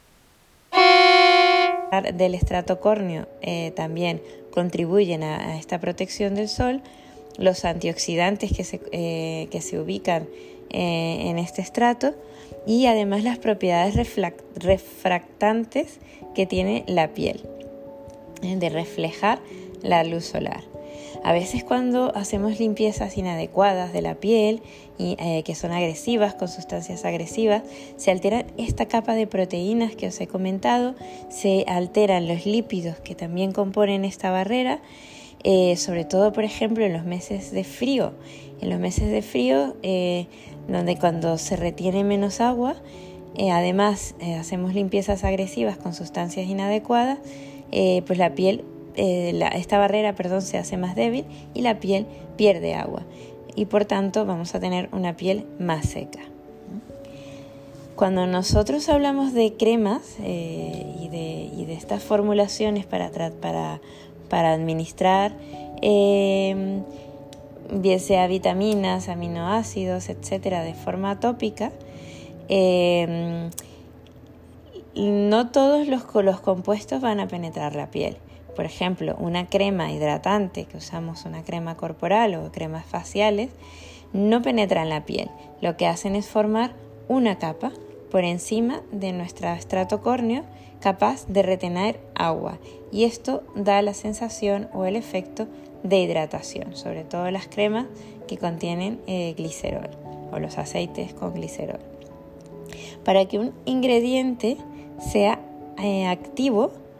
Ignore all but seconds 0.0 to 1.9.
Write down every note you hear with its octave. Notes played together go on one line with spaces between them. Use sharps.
F4 F#4